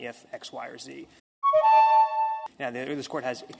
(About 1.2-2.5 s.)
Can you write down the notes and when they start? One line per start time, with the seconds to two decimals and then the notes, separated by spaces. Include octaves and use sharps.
1.43 C#6
1.53 D#5
1.63 A5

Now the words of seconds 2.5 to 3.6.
Now, this court has